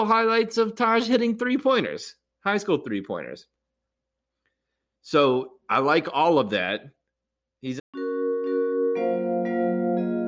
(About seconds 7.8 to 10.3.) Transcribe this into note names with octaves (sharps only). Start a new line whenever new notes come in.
C#4 F#4 A#4
C#4 F#4 A#4
F#3 A#3 F4 C5 F5
F#3 A#3 F4 C5 F5
A#3 F4 G#4 D#5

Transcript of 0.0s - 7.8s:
highlights of Taj hitting three pointers, high school three pointers. So I like all of that. He's